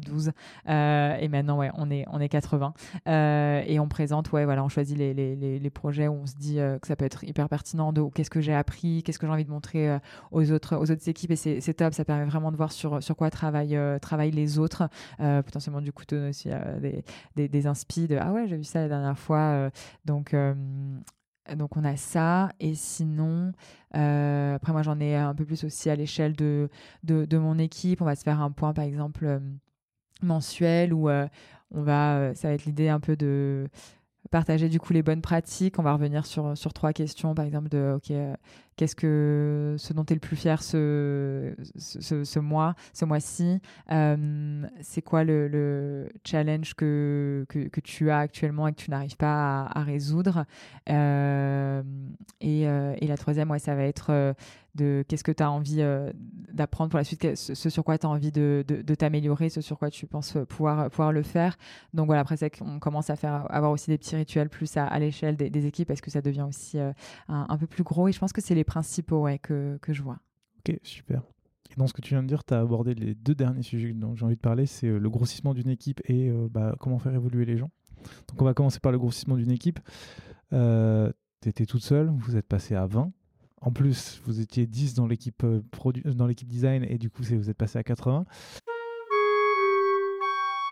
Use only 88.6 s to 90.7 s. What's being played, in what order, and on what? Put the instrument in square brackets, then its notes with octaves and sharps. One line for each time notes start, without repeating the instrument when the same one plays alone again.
[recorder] A#4
[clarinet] G#4 [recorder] C#6
[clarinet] G4
[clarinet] G5 [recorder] C#6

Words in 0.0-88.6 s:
ou 12. et maintenant ouais, on est on est 80 et on présente ouais voilà, on choisit les, les, les, les projets où on se dit que ça peut être hyper pertinent de qu'est-ce que j'ai appris, qu'est-ce que j'ai envie de montrer euh, aux autres aux autres équipes. Et c'est top. Ça permet vraiment de voir sur sur quoi travaillent euh, travaillent les autres. Euh, potentiellement du coup aussi des des, des de ah ouais j'ai vu ça la dernière fois donc donc on a ça. Et sinon après moi j'en ai un peu plus aussi à l'échelle de, de, de mon équipe. On va se faire un point par exemple mensuel où on va ça va être l'idée un peu de partager du coup les bonnes pratiques. On va revenir sur sur trois questions, par exemple de ok, qu'est-ce que ce dont tu es le plus fier ce ce, ce, mois, ce mois-ci. Euh, c'est quoi le, le challenge que, que, tu as actuellement et que tu n'arrives pas à, résoudre? Euh, et, euh, et la troisième, ouais, ça va être de qu'est-ce que tu as envie d'apprendre pour la suite, ce sur quoi tu as envie de, de, t'améliorer, ce sur quoi tu penses pouvoir, pouvoir le faire? Donc voilà, après, c'est qu'on commence à faire avoir aussi des petits rituels plus à, l'échelle des, équipes parce que ça devient aussi un, un, peu plus gros. Et je pense que c'est les principaux que, que je vois. Ok, super. Et dans ce que tu viens de dire, tu as abordé les deux derniers sujets dont j'ai envie de parler, c'est euh, le grossissement d'une équipe et bah, comment faire évoluer les gens. Donc on va commencer par le grossissement d'une équipe. Euh, tu étais toute seule, vous êtes passé à 20. En plus, vous étiez 10 dans l'équipe euh, design et du coup, vous êtes passé à 80.